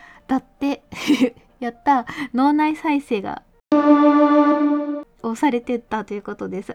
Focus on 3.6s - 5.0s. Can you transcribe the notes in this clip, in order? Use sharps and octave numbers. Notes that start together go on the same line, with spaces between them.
D4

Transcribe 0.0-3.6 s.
だってやった。脳内再生が